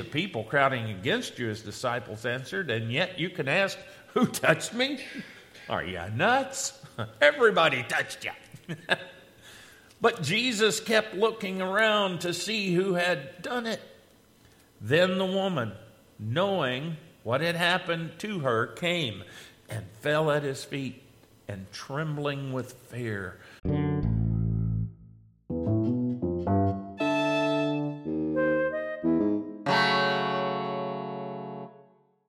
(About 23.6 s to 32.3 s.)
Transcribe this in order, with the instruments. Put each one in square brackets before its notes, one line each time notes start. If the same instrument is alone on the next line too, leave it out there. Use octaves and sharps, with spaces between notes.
[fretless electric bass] F#2 D3
A1
[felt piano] E2
A2
B2
F2
G2
[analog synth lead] D3 [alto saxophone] E5 [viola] A5
[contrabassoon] D#2
[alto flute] C5
D#5
[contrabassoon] E2 [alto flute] E4
[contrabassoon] G#2
[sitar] C#3 F#3 A3